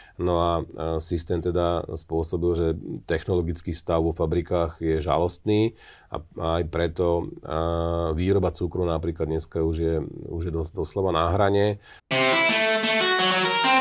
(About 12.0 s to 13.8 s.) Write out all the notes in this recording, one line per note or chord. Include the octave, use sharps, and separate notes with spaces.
C3
E4
A3
A3
F#4
F#3
F#3
A#4
C4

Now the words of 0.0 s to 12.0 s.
No a systém teda spôsobil, že technologický stav vo fabrikách je žalostný a aj preto výroba cukru napríklad dneska už je, už je doslova na hrane.